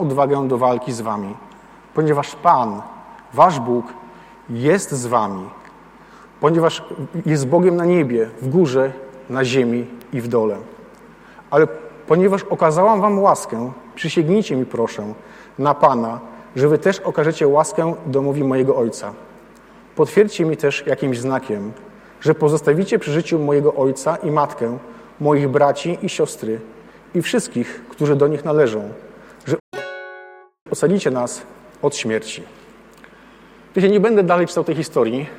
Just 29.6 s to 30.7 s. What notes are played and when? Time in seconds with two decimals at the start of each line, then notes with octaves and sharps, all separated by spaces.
29.73 F#4 G#4 C#5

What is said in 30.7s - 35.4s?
ocalicie nas od śmierci. Wiecie, nie będę dalej czytał tej historii.